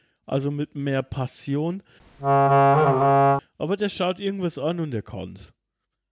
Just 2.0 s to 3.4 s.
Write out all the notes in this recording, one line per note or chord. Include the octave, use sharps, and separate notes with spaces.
C#3
C#3
D#3
C#3
C3
C#3